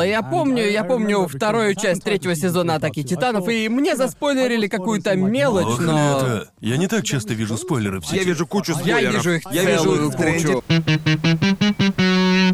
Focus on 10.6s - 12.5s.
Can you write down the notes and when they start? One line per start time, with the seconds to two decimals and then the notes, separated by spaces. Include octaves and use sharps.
10.70 E3
10.88 D#3
11.07 D#3
11.25 E3
11.43 G3
11.61 G#3
11.81 G3
11.99 F#3